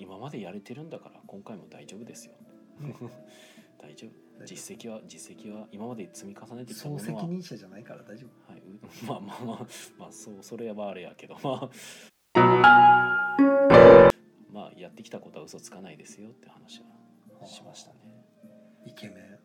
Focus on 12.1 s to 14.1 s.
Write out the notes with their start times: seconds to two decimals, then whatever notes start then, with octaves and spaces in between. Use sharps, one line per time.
12.35 B2 F#3 A#5
12.64 G#5 F6
13.39 C#4 C#5
13.70 F1 A#2 A#4 B4 C#5 D5